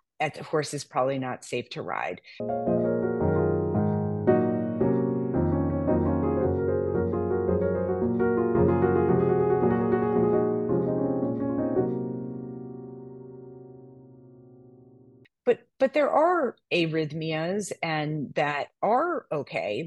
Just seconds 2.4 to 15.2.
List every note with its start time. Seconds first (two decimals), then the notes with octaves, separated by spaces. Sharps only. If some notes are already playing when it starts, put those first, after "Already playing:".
Already playing: A#2 G#3 C5 D#5
2.49 C#5 F5
2.66 A#2 F3 G#3 C5 D#5
2.78 D#5
2.84 A#4 C#5
3.02 F#4 A#4
3.20 F#2 D#3 G#3 G#4
3.28 A#4
3.36 F4 G#4
3.74 G#2 D#3 G#3
4.27 A#2 F#3 A#3 D#4 F#4
4.80 C3 F#3 A#3 C#4
5.34 F2 D#3 A#3 C4
5.52 C#4
5.70 C#4
5.87 F2 D#3 F#3 A#3 C4 D#4
6.05 C#4 F4
6.23 F4 G#4
6.37 C5
6.41 F#2 C#3 F#3 A#3 F#4 A#4
6.58 A#4
6.68 G#4 C5
6.86 G#4
6.94 F#2 F3 A#3 F#4 A#4
7.12 F4 G#4
7.30 F#4 A#4
7.48 F#2 F3 G#3 G#4 C5
7.61 A#4 C#5
7.74 G#4 C5
7.88 F#4 A#4
8.01 A#2 F#3 A#3
8.19 F#4 A#4
8.37 F4 G#4
8.55 F#2 C#3 F3 A#3 F4 G#4
8.68 F4 G#4
8.82 F#4 A#4
8.95 F4 G#4
9.09 C3 F3 G#3 F#4
9.19 G#4
9.29 F#4
9.40 G#4
9.50 F#4
9.60 A#2 F#3 A#3 G#4
9.70 F#4
9.81 G#4
9.92 F#4
10.02 G#4
10.13 A#2 F3 G#3 F#4
10.23 G#4
10.33 D#4 F#4
10.69 C3 F3 G#3 C#4 F4
10.80 F4
10.87 C4 D#4
10.98 C#4
11.05 C4
11.22 A#2 G#3 C#4
11.40 C#4
11.49 F4
11.58 C4 D#4
11.76 C3 F#3 A#3 D#4 F#4